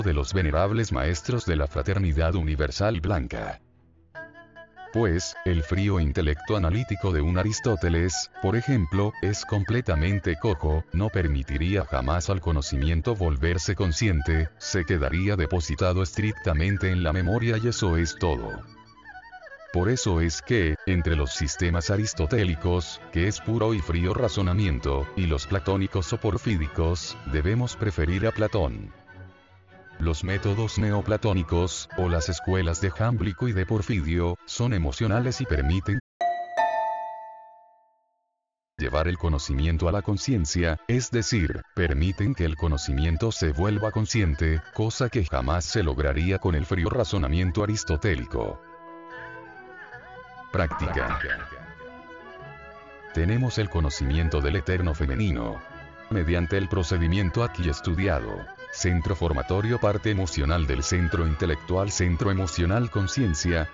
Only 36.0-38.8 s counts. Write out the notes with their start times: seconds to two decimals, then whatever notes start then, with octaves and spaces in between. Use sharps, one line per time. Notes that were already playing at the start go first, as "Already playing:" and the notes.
36.21 F5
36.57 E5 F5 A5